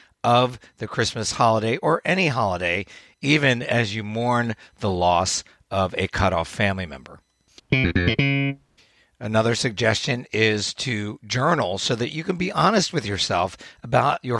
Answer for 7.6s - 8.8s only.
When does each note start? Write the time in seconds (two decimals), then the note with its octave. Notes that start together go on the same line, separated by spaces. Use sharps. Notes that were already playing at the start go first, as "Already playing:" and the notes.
7.72 C3
7.84 E2
7.95 F2
8.07 A2
8.19 C#3